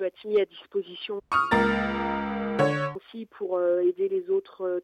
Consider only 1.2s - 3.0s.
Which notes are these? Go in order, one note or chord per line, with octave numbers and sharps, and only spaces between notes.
C#6 D#6 F6
C#2 A#3 A#5 A6
D3 C#5